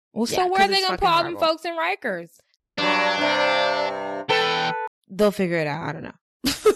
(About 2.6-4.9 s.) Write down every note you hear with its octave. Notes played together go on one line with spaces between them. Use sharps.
G2 F#3 D4
G2 C3
E2 A4 B4 G5